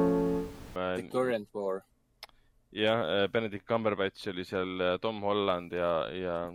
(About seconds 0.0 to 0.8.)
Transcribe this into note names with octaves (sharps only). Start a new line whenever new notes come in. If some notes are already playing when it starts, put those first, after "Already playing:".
Already playing: F3 A3 C#4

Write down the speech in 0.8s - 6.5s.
Äh, The Current War. Jah, äh, Benedict Cumberbatch oli seal, Tom Holland ja, ja